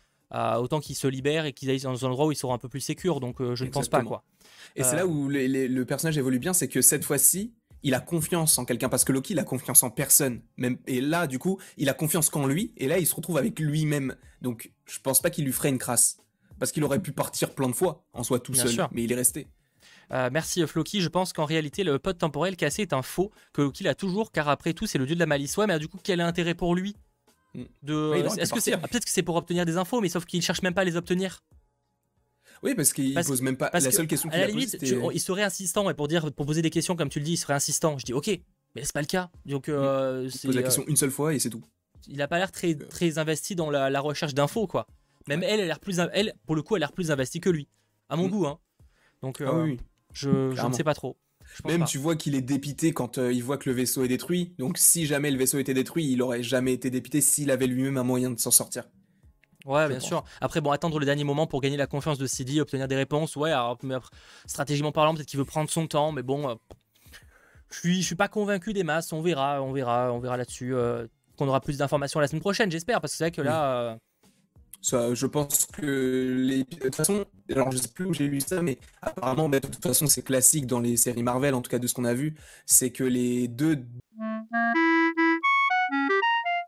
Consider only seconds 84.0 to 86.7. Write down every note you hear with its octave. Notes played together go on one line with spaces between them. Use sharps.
A3
A#3
E4
E4
C#6
F#5
C#4
G4
A#5
F5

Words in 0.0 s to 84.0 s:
autant qu'ils se libèrent et qu'ils aillent dans un endroit où ils seront un peu plus sécures. Donc euh, je ne pense pas quoi. Et c'est là euh, où le personnage évolue bien, c'est que cette fois-ci, il a confiance en quelqu'un parce que Loki il a confiance en personne. Même et là du coup il a confiance qu'en lui et là il se retrouve avec lui-même. Donc je pense pas qu'il lui ferait une crasse. Parce qu'il aurait pu partir plein de fois en soi tout seul mais il est resté. Euh, merci Floki, je pense qu'en réalité le pote temporel cassé est un faux, que Loki l'a toujours, car après tout c'est le dieu de la malice. Ouais, mais du coup quel est l'intérêt pour lui? Mm. De... Est-ce que c'est peut-être que c'est pour obtenir des infos, mais sauf qu'il cherche même pas à les obtenir. Oui, parce qu'il pose même pas. la seule question qu'il a la limite, il serait insistant et pour dire, pour poser des questions comme tu le dis, il serait insistant. Je dis ok, mais c'est pas le cas. Donc euh, il pose la question euh, une seule fois et c'est tout. Il a pas l'air très euh. très investi dans la, recherche d'infos quoi. Même elle, elle a l'air plus, elle pour le coup, elle a l'air plus investie que lui, à mon mm. goût hein. Donc ah oui. je, je ne sais pas trop. Même tu vois qu'il est dépité quand euh, il voit que le vaisseau est détruit. Donc si jamais le vaisseau était détruit, il aurait jamais été dépité s'il avait lui-même un moyen de s'en sortir. Ouais, bien sûr. Après, bon, attendre le dernier moment pour gagner la confiance de CD, obtenir des réponses. Ouais, alors, stratégiquement parlant, peut-être qu'il veut prendre son temps, mais bon, euh, je suis, je suis pas convaincu des masses. On verra, on verra, on verra là-dessus. Euh, qu'on aura plus d'informations la semaine prochaine, j'espère, parce que c'est vrai que là, je pense que les... de toute façon, alors je sais plus où j'ai lu ça, mais apparemment, bah, de toute façon, c'est classique dans les séries Marvel, en tout cas de ce qu'on a vu, c'est que les deux